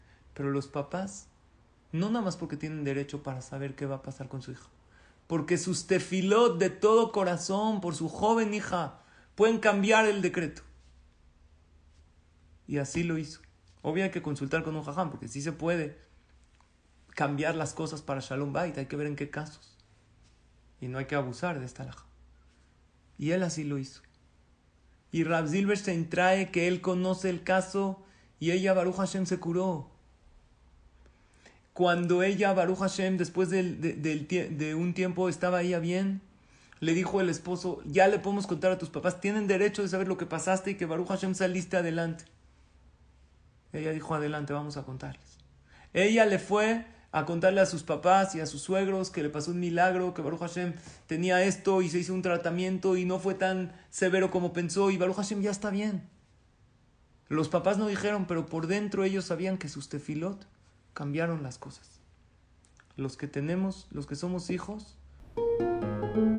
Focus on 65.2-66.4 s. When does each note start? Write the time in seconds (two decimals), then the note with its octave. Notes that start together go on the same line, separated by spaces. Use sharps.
65.37 A#4
65.60 F4
65.82 G#2
66.02 G#4
66.15 A3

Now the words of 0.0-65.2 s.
pero los papás no nada más porque tienen derecho para saber qué va a pasar con su hija, porque sus tefilot de todo corazón por su joven hija pueden cambiar el decreto. Y así lo hizo. Obvio hay que consultar con un jajam, porque sí se puede cambiar las cosas para Shalom Bait, hay que ver en qué casos. Y no hay que abusar de esta laja. Y él así lo hizo. Y Rab Silverstein trae que él conoce el caso y ella, Baruch Hashem, se curó. Cuando ella, Baruch Hashem, después de, un tiempo estaba ella bien, le dijo el esposo, ya le podemos contar a tus papás, tienen derecho de saber lo que pasaste y que Baruch Hashem saliste adelante. Ella dijo, adelante, vamos a contarles. Ella le fue a contarle a sus papás y a sus suegros que le pasó un milagro, que Baruch Hashem tenía esto y se hizo un tratamiento y no fue tan severo como pensó y Baruch Hashem ya está bien. Los papás no dijeron, pero por dentro ellos sabían que sus tefilot cambiaron las cosas. Los que tenemos, los que somos hijos,